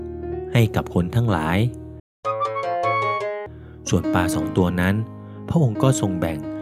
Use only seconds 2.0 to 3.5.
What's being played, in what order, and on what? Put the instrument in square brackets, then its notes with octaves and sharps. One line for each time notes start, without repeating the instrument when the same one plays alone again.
[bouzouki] A2 [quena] D#6
[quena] D6
[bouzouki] A2
[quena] C#6
[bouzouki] F3
[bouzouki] A2 [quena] C#6
[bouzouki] G#3
G#3